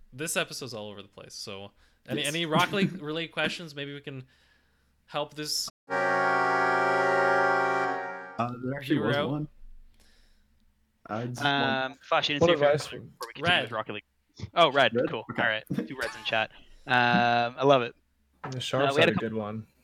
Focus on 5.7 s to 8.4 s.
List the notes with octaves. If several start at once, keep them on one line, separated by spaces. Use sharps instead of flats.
C3 F#3 C#4 G4 A#4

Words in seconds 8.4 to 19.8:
uh, there actually was out. one. I just one. Um, Fash, you didn't What say advice before we continue Red. Rocket League. Oh, red. Red? Cool. Okay. All right. Two reds in chat. Um, I love it. The Sharps we had had a a good one.